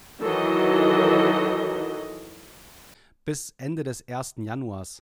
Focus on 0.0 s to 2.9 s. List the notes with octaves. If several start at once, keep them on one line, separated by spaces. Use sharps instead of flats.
D#3 E3 F#3 A4 D#5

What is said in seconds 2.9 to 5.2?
bis Ende des 1. Januars